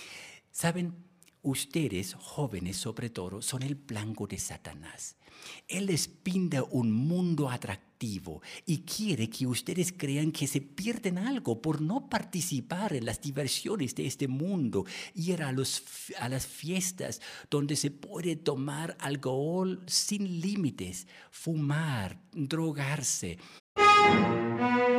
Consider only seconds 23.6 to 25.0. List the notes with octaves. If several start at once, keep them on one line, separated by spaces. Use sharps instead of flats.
G#4
A#2
B3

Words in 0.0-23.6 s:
Saben, Ustedes, jóvenes sobre todo, son el blanco de Satanás. Él les pinta un mundo atractivo y quiere que ustedes crean que se pierden algo por no participar en las diversiones de este mundo, ir a, los, a las fiestas donde se puede tomar alcohol sin límites, fumar, drogarse